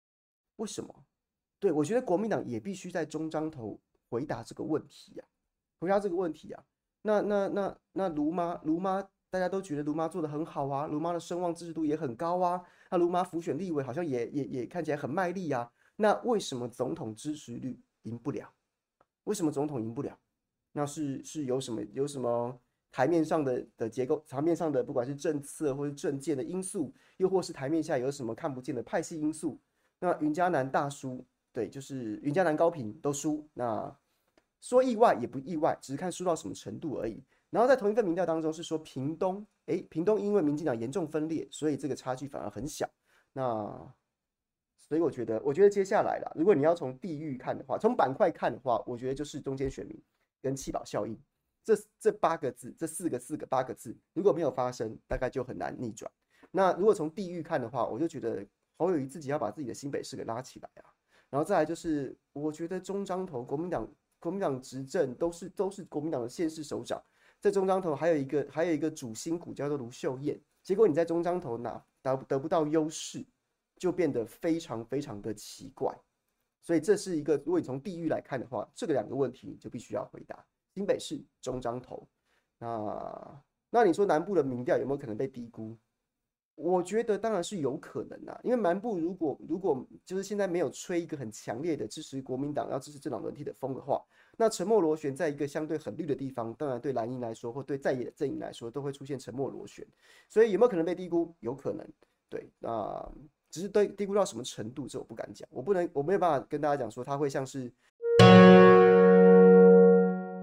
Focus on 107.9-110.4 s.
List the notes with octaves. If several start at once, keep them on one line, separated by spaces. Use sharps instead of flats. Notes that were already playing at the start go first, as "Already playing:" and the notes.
A#4
F#3